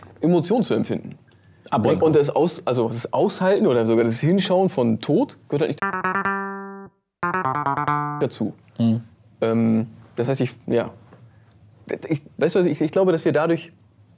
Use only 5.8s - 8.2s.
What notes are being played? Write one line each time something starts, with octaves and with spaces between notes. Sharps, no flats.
G3
F#3
F#3
G3
G3
F3
F#3
C3
D3
C#3
D3
D3